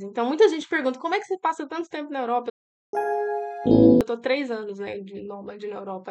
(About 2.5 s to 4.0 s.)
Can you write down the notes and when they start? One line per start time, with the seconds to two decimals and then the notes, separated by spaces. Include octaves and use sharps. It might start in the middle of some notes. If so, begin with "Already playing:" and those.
2.93 G#4 F5 G#5
3.67 A1 B3 E4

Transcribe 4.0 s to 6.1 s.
Eu tô três anos né, de nômade na Europa.